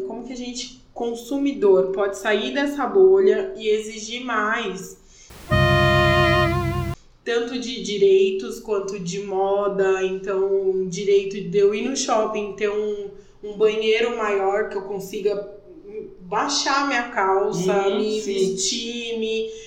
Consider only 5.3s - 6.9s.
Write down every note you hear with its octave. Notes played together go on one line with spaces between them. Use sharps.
F#1 C2 F4 D#5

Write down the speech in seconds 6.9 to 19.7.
tanto de direitos quanto de moda. Então, direito de eu ir no shopping, ter um, um banheiro maior que eu consiga baixar minha calça, hum, me sim. vestir, me.